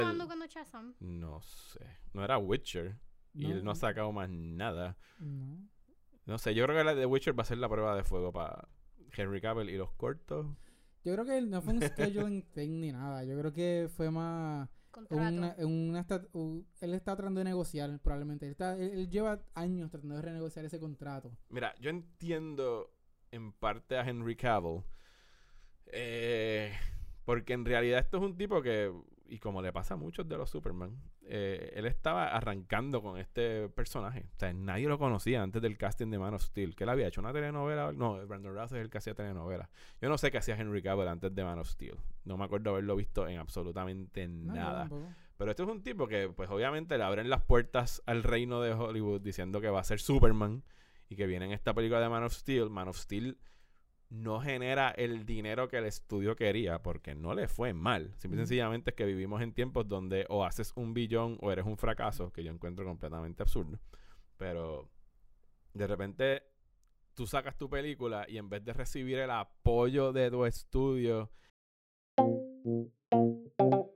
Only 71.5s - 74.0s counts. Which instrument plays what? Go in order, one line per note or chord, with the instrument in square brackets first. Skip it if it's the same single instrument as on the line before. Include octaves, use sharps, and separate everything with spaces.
[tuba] A#2 [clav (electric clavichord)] C4
[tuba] A#2
[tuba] A#2 [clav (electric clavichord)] A#3
[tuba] C3 [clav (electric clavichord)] G3
[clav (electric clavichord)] G3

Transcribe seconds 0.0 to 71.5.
grabando cuando Shazam? No sé. No era Witcher. Y él no ha sacado más nada. no. No sé, yo creo que la de Witcher va a ser la prueba de fuego para Henry Cavill y los cortos. Yo creo que no fue un scheduling thing ni nada. Yo creo que fue más Contrato. una, una él está tratando de negociar probablemente. Él, está, él, él lleva años tratando de renegociar ese contrato. Mira, yo entiendo en parte a Henry Cavill. eh, porque en realidad esto es un tipo que, y como le pasa a muchos de los Superman, eh, él estaba arrancando con este personaje. O sea, nadie lo conocía antes del casting de Man of Steel. Que él había hecho una telenovela. No, Brandon Routh es el que hacía telenovela. Yo no sé qué hacía Henry Cavill antes de Man of Steel. No me acuerdo haberlo visto en absolutamente No, nada. Pero este es un tipo que, pues obviamente le abren las puertas al reino de Hollywood diciendo que va a ser Superman y que viene en esta película de Man of Steel. Man of Steel no genera el dinero que el estudio quería porque no le fue mal. Simple y sencillamente es que vivimos en tiempos donde o haces un billón o eres un fracaso, que yo encuentro completamente absurdo. Pero de repente tú sacas tu película y en vez de recibir el apoyo de tu estudio